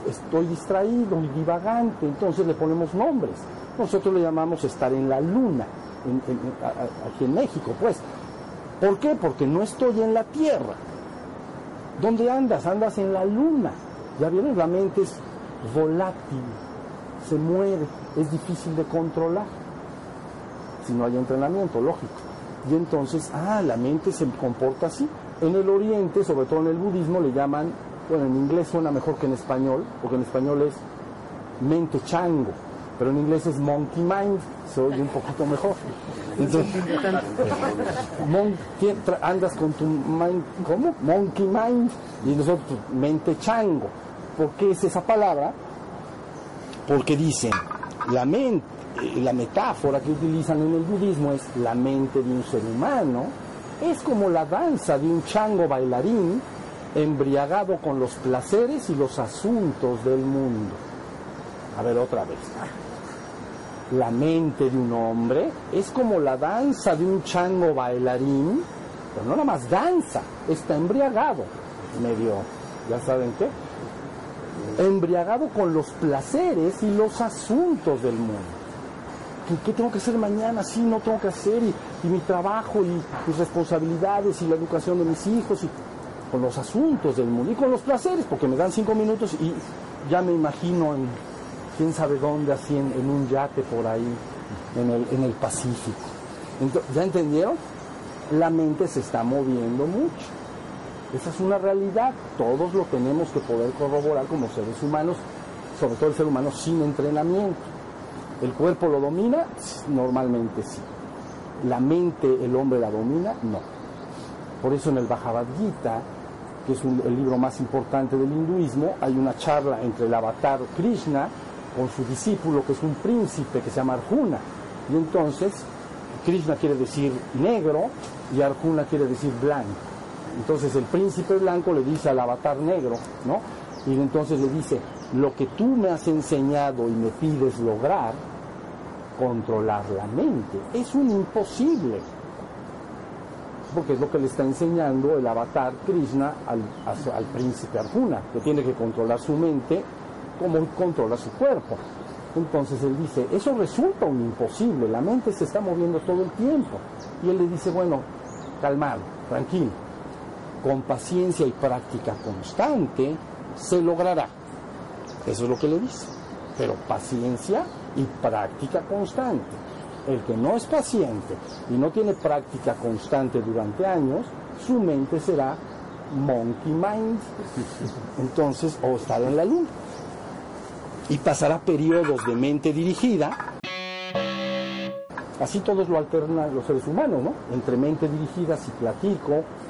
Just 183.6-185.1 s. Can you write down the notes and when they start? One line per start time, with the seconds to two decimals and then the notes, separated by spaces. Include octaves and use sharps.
183.64 F#4 C#5
184.15 G3 E4 C#5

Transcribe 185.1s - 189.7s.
así todos lo alternan los seres humanos, ¿no? Entre mente dirigida, si platico,